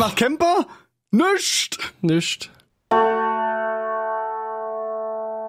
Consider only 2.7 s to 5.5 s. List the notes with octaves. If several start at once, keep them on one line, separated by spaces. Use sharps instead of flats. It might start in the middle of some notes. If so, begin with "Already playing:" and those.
A3 F#4